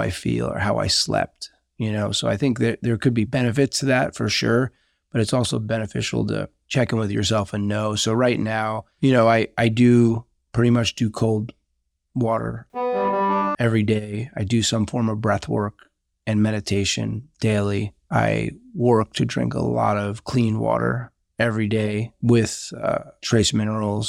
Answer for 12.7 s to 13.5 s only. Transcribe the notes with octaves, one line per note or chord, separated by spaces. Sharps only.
B3
G3
G3
D4